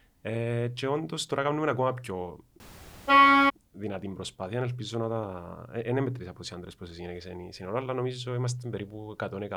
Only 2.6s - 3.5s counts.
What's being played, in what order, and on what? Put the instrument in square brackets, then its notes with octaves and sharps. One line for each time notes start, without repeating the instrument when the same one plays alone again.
[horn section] C#4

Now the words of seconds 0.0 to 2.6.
Ε, και όντως τώρα κάνουμε ακόμα πιο